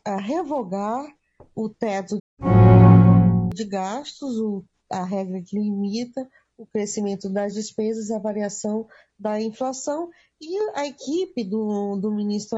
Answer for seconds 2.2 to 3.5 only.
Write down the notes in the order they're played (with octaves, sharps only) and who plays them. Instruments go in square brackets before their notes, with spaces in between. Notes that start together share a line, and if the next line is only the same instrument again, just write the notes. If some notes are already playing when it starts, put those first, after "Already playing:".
[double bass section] F#1 A2 F3 F#3 C#4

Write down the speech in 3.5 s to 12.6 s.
de gastos, o, a regra que limita o crescimento das despesas, a variação da inflação, e a equipe do, do ministro